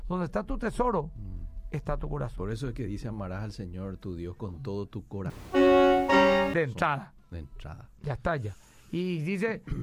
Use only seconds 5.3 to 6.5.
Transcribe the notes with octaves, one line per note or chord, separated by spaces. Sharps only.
C#4 F#4
G3 C#4 A#5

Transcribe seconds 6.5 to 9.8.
De entrada. De entrada. Ya está, ya. Y dice